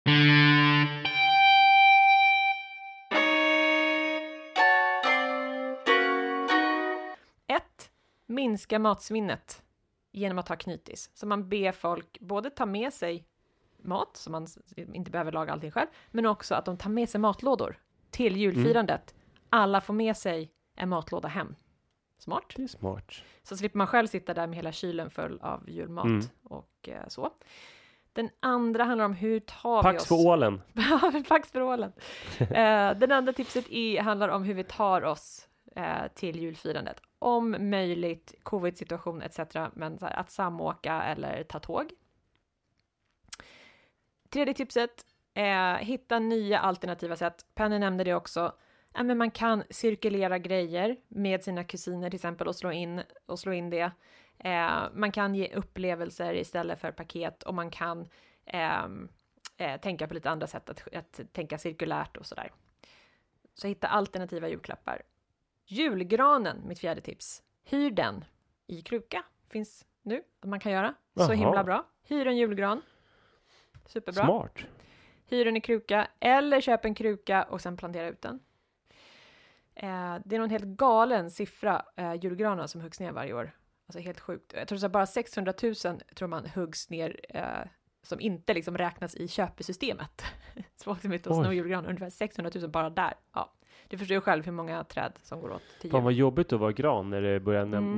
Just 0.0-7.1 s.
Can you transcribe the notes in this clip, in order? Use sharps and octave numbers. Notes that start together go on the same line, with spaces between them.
D3
G5
D#4 C#5
F#4 C#5 A5
C4 D5 C6
A#3 C#4 F#4 B4
D#4 F#4 B4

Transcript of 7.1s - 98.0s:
1. Minska matsvinnet genom att ha knytis. Så man ber folk både ta med sig mat, så man inte behöver laga allting själv, men också att de tar med sig matlådor till julfirandet. Mm. Alla får med sig en matlåda hem. Smart. Det är smart. Så slipper man själv sitta där med hela kylen full av julmat mm. och eh, så. Den andra handlar om hur tar vi Pax oss... för ålen. Pax för ålen. Eh, den andra tipset är, handlar om hur vi tar oss eh, till julfirandet. Om möjligt, covid-situation etc. Men så här, att samåka eller ta tåg. Tredje tipset eh, hitta nya alternativa sätt. Penny nämnde det också. Eh, men man kan cirkulera grejer med sina kusiner till exempel och slå in, och slå in det. Eh, man kan ge upplevelser istället för paket och man kan ehm, eh, tänka på lite andra sätt att, att tänka cirkulärt och sådär. Så hitta alternativa julklappar. Julgranen, mitt fjärde tips. Hyr den i kruka. Finns nu att man kan göra. Så Jaha. himla bra. Hyr en julgran. Superbra. Smart. Hyr den i kruka eller köp en kruka och sen plantera ut den. Eh, det är någon helt galen siffra, eh, julgranar som huggs ner varje år. Alltså helt sjukt. Jag tror så här, bara 600 000 tror man huggs ner eh, som inte liksom räknas i köpesystemet. Så folk som är ute och snor julgranar, ungefär 600 000 bara där. Ja, du förstår ju själv hur många träd som går åt till Fan jul. vad jobbigt att vara gran när det börjar näm- Mm.